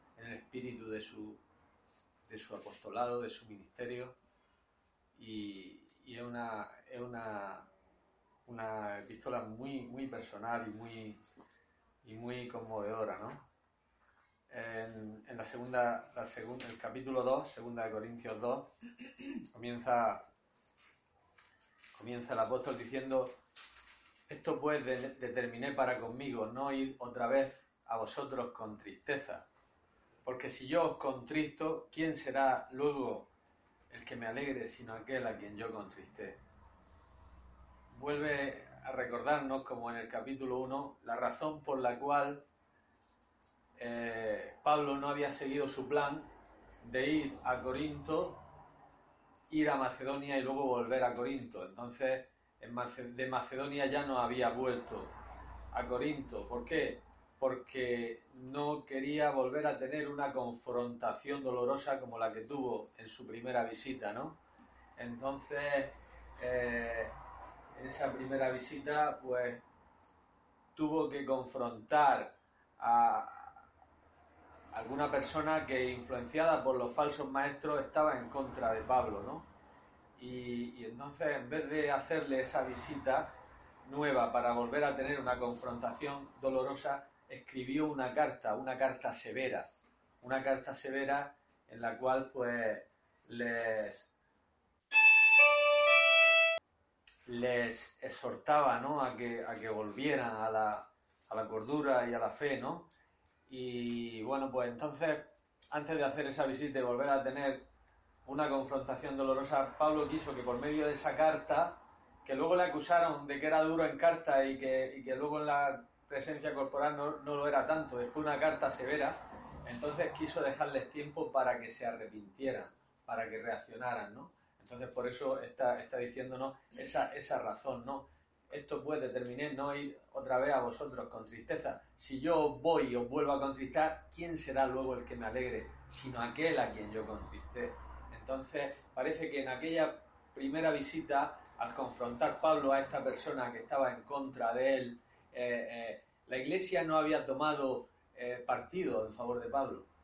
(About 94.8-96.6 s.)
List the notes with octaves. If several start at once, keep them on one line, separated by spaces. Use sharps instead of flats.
A5
D5
E5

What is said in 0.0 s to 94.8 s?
en el espíritu de su, de su apostolado, de su ministerio, y, es una, es una, una epístola muy, muy personal y muy, y muy conmovedora, ¿no? En, la segunda, la segunda, el capítulo 2, segunda de Corintios 2, comienza, comienza el apóstol diciendo, esto pues de- determiné para conmigo, no ir otra vez a vosotros con tristeza, porque si yo os contristo, ¿quién será luego el que me alegre sino aquel a quien yo contristé? vuelve a recordarnos, como en el capítulo 1, la razón por la cual eh, Pablo no había seguido su plan de ir a Corinto, ir a Macedonia y luego volver a Corinto. Entonces, de Macedonia ya no había vuelto a Corinto. ¿Por qué? Porque no quería volver a tener una confrontación dolorosa como la que tuvo en su primera visita, ¿no? Entonces, eh, en esa primera visita, pues tuvo que confrontar a alguna persona que, influenciada por los falsos maestros, estaba en contra de Pablo, ¿no? Y, entonces, en vez de hacerle esa visita nueva para volver a tener una confrontación dolorosa, escribió una carta, una carta severa, una carta severa en la cual, pues, les